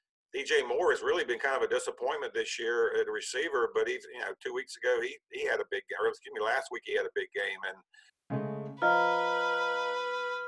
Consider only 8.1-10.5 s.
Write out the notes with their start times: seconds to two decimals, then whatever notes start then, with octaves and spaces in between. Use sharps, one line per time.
8.30 C#3 G#3 A3
8.82 F3 B4 D#5 F5 A#5 F6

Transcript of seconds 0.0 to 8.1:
DJ Moore has really been kind of a disappointment this year at receiver, but he's you know two weeks ago he he had a big game. Excuse me, last week he had a big game, and